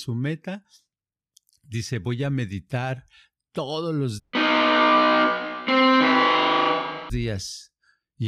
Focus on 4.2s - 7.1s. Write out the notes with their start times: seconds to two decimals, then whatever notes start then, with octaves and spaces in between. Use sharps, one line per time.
4.35 B3 D#4
5.68 C4
6.01 D#3 B4